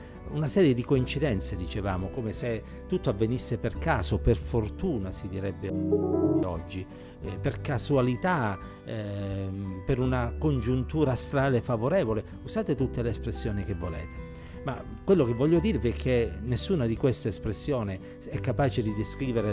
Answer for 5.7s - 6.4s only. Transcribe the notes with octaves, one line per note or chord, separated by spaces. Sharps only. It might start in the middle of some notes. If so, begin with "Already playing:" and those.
Already playing: F#2 D#3
G#4
F#4
E4
C#3 E3 D#4